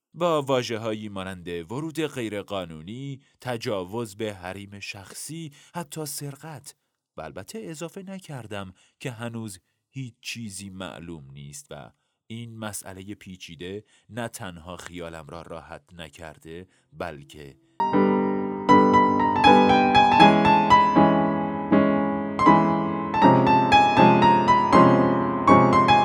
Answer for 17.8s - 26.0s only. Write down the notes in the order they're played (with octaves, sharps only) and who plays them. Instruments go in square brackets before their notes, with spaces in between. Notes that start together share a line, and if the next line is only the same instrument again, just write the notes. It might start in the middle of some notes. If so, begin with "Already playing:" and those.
Already playing: [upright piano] G3 A#5
D3 G3 B3
D3 G3 B3 B5
B5
A#5
A5
D3 G3 B3 G#5
G5
G#5
A5
E3 G#3 C#4 G#5
A5
B5
E3 G#3 C#4
E3 G#3 C#4
C6
E3 G#3 C#4 B5
A5
C3 F3 G#3 C#4 A#5
A5
G#5
C3 F3 G#3 C#4 A5
A#5
B5
C3 F3 G#3 C#4 C6
C3 F3 G#3 C#4 C#6
C6
G#5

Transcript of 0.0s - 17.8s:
با واجه هایی مانند ورود غیرقانونی، تجاوز به حریم شخصی، حتی سرقت و البته اضافه نکردم که هنوز هیچ چیزی معلوم نیست و این مسئله پیچیده نه تنها خیالم را راحت نکرده بلکه